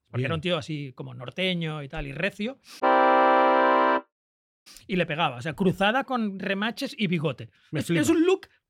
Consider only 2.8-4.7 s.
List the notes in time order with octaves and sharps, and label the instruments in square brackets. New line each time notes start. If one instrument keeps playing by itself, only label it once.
[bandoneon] C4 E4 G4 A#4 C5 D5